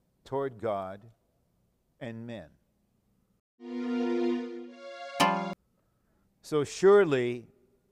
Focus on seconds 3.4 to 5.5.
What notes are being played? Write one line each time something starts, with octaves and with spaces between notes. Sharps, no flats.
B3 F4 A#4
C#5 F5
F3 G3 F4